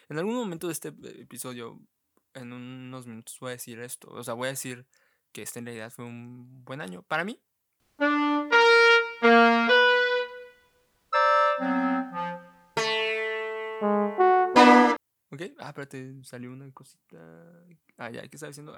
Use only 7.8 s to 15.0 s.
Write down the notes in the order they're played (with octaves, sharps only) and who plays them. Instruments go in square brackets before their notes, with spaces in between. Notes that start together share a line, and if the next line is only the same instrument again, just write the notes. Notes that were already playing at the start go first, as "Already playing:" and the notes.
[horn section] D4
A#4
A#3
B4
[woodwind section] C5 D5 A#5 E6
F#3 B3 C4
F3
[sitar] A3
[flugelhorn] G#3
F#4
[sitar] A#3 D4 E4 [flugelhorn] B3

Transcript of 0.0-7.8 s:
En algún momento de este episodio en unos minutos voy a decir esto. O sea, voy a decir que este en realidad fue un buen año para mí.